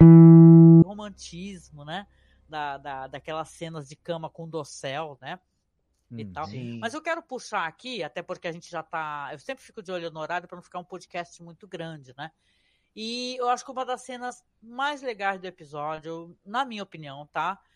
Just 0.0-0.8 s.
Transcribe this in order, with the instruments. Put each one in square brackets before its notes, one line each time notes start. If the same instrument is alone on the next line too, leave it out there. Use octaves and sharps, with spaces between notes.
[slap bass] E3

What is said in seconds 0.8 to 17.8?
romantismo, né? Da, da, daquelas cenas de cama com dossel, né? e hum, tal. Sim. Mas eu quero puxar aqui, até porque a gente já tá. Eu sempre fico de olho no horário para não ficar um podcast muito grande, né? E eu acho que uma das cenas mais legais do episódio, na minha opinião, tá?